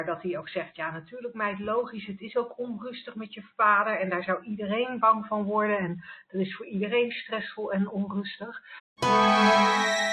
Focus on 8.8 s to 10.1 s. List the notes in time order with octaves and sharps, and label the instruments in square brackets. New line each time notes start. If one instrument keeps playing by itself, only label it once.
[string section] G#3 A4 C#6 [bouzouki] B3 [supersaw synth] E5 G5 G#5
[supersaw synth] A#6 B6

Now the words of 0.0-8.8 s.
dat die ook zegt, ja natuurlijk meid, logisch, het is ook onrustig met je vader en daar zou iedereen bang van worden en dat is voor iedereen stressvol en onrustig.